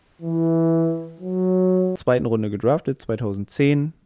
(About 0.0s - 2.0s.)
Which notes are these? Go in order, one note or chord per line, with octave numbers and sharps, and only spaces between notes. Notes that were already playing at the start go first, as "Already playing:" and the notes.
E3
F#3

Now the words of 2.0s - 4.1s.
zweiten Runde gedraftet, 2010